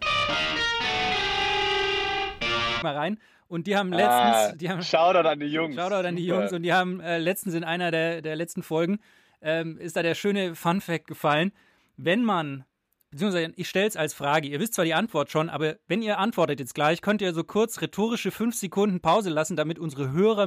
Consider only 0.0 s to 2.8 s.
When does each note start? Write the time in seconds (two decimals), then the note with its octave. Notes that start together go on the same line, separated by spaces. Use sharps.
0.02 D5 D#5
0.30 D#4 F5
0.57 A#4
0.81 B3 A4
1.12 G4 G#4
2.42 A#3 D5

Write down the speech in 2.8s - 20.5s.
mal rein. Und die haben letztens, ah, die haben, Shoutout an die Jungs. Shoutout an die Super. Jungs und die haben äh, letztens in einer der, der letzten Folgen ähm, ist da der schöne Fun Fact gefallen. Wenn man, beziehungsweise ich stelle es als Frage, ihr wisst zwar die Antwort schon, aber wenn ihr antwortet jetzt gleich, könnt ihr so kurz rhetorische fünf Sekunden Pause lassen, damit unsere Hörer